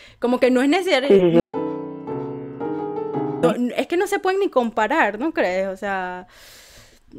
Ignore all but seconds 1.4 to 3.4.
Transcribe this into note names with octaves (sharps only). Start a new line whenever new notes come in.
F#2 D#3 A4 B4
C#2 B2 A4
G2 D#3 G#4 A#4
G#4
A4
D2 C3 D#3 G#4